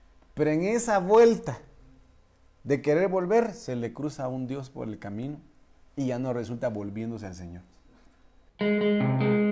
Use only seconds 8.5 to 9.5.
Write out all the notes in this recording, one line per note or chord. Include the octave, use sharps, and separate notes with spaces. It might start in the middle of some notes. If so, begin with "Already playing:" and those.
G#3
G#3
C3
G#3